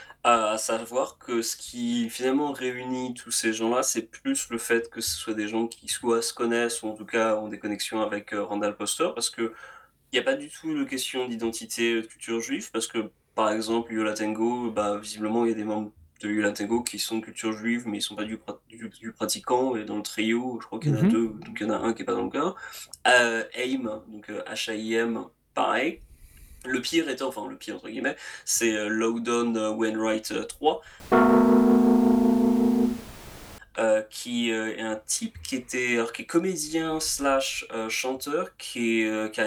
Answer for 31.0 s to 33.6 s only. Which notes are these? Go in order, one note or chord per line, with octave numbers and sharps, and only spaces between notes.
A3 B3 F#4 A4 A#4